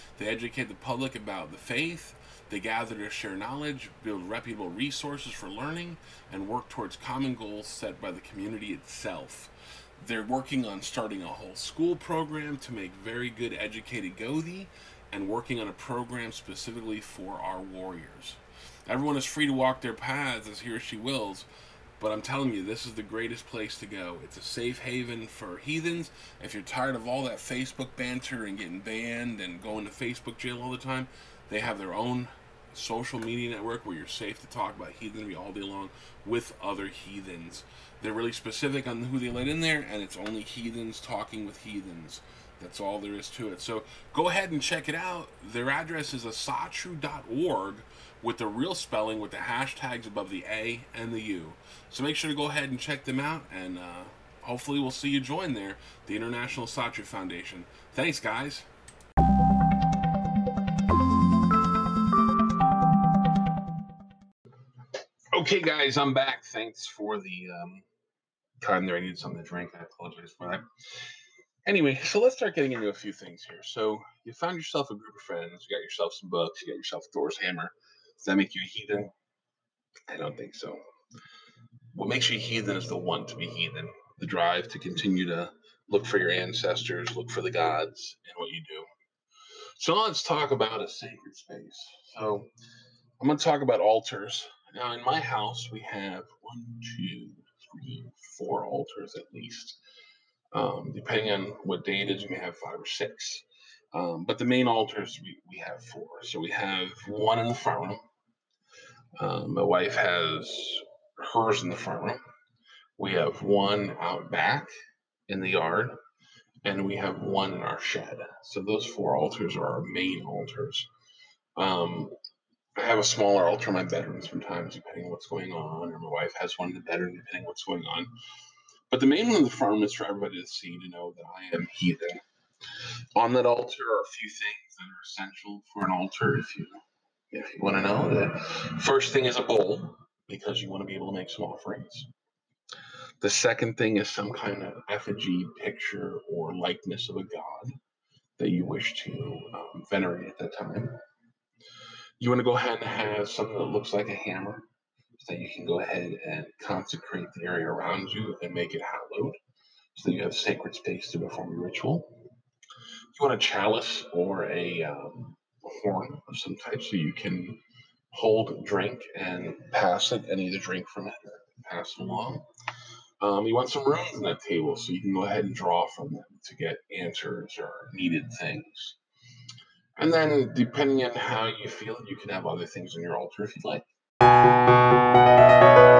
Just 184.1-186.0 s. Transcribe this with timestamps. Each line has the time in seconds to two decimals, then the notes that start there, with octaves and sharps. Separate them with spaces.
184.21 B2 G#5
184.44 B2
184.67 B2
184.91 B2
185.14 B2 F#5
185.26 D#5
185.37 B2 E5
185.49 D#5
185.61 B2 C#5
185.76 B4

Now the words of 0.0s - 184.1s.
They educate the public about the faith they gather to share knowledge, build reputable resources for learning, and work towards common goals set by the community itself. They're working on starting a whole school program to make very good educated Gothi and working on a program specifically for our warriors. Everyone is free to walk their paths as he or she wills, but I'm telling you, this is the greatest place to go. It's a safe haven for heathens. If you're tired of all that Facebook banter and getting banned and going to Facebook jail all the time, they have their own social media network where you're safe to talk about heathenry all day long with other heathens. They're really specific on who they let in there, and it's only heathens talking with heathens. That's all there is to it. So go ahead and check it out. Their address is asatru.org, with the real spelling with the hashtags above the A and the U. So make sure to go ahead and check them out, and uh, hopefully we'll see you join there, the International Asatru Foundation. Thanks, guys. Okay, guys, I'm back. Thanks for the um, time there. I needed something to drink. I apologize for that. Anyway, so let's start getting into a few things here. So you found yourself a group of friends. You got yourself some books. You got yourself Thor's hammer. Does that make you a heathen? I don't think so. What makes you a heathen is the want to be heathen, the drive to continue to look for your ancestors, look for the gods and what you do. So let's talk about a sacred space. So I'm going to talk about altars. Now, in my house, we have one, two, three, four altars at least. Um, depending on what day it is, you may have five or six. Um, but the main altars, we, we have four. So we have one in the front room. Um, my wife has hers in the front room. We have one out back in the yard, and we have one in our shed. So those four altars are our main altars. Um, I have a smaller altar in my bedroom sometimes, depending on what's going on, or my wife has one in the bedroom, depending on what's going on. But the main one in the room is for everybody to see to know that I am heathen. On that altar are a few things that are essential for an altar. If you if you want to know, the first thing is a bowl because you want to be able to make some offerings. The second thing is some kind of effigy, picture, or likeness of a god that you wish to um, venerate at that time. You want to go ahead and have something that looks like a hammer so that you can go ahead and consecrate the area around you and make it hallowed so that you have sacred space to perform your ritual. You want a chalice or a um, horn of some type so you can hold drink and pass it and either drink from it or pass it along. Um, you want some runes on that table so you can go ahead and draw from them to get answers or needed things. And then, depending on how you feel, you can have other things on your altar if you'd like.